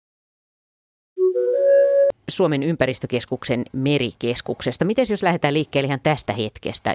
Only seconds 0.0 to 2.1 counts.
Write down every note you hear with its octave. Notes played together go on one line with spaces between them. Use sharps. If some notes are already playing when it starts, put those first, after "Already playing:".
F#4
B4
C#5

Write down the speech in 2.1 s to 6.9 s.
Suomen ympäristökeskuksen merikeskuksesta. Miten jos lähdetään liikkeelle ihan tästä hetkestä?